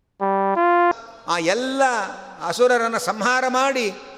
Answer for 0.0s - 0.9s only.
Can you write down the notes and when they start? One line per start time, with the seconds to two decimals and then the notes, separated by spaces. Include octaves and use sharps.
0.21 G3
0.56 F4